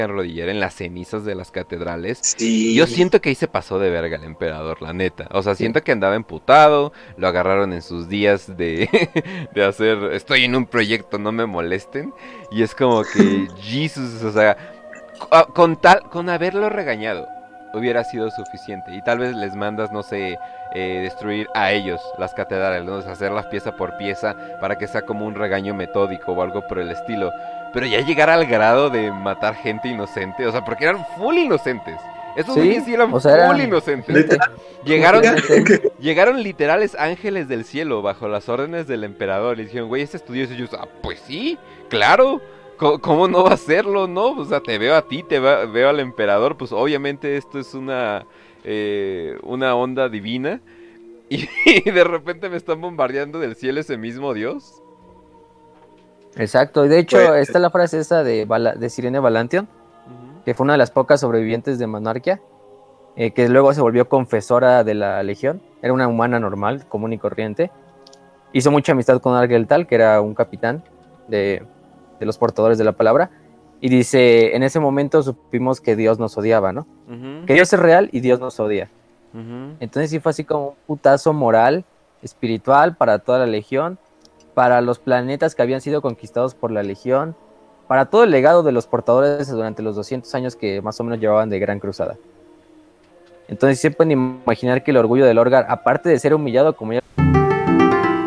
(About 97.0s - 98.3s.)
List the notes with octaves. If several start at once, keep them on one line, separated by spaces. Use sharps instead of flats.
E2 D3 F3 C4 A4
G4
A4
F3 C4 E4 A4
G4
F4
E4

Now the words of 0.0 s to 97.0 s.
arrodillar en las cenizas de las catedrales, sí. yo siento que ahí se pasó de verga el emperador, la neta. O sea, siento que andaba emputado, lo agarraron en sus días de, de hacer, estoy en un proyecto, no me molesten, y es como que, Jesus, o sea, con tal, con haberlo regañado hubiera sido suficiente. Y tal vez les mandas, no sé, eh, destruir a ellos las catedrales, ¿no? hacerlas pieza por pieza para que sea como un regaño metódico o algo por el estilo. Pero ya llegar al grado de matar gente inocente, o sea, porque eran full inocentes. Esos sí, sí eran full inocentes. Llegaron, llegaron literales ángeles del cielo bajo las órdenes del emperador y dijeron, güey, este estudio y ellos, ah, pues sí, claro. ¿Cómo, no va a serlo, no? O sea, te veo a ti, te veo al emperador, pues obviamente esto es una, eh, una onda divina. Y, de repente me están bombardeando del cielo ese mismo Dios. Exacto, y de hecho, pues, está la frase esa de, de Sirene Valantion, que fue una de las pocas sobrevivientes de Monarquia, eh, que luego se volvió confesora de la Legión. Era una humana normal, común y corriente. Hizo mucha amistad con Argel Tal, que era un capitán de, de los portadores de la palabra. Y dice, en ese momento supimos que Dios nos odiaba, ¿no? Que Dios es real y Dios nos odia. Entonces sí fue así como un putazo moral, espiritual para toda la legión, para los planetas que habían sido conquistados por la Legión, para todo el legado de los portadores durante los 200 años que más o menos llevaban de Gran Cruzada. Entonces se pueden imaginar que el orgullo del Orgar, aparte de ser humillado, como ya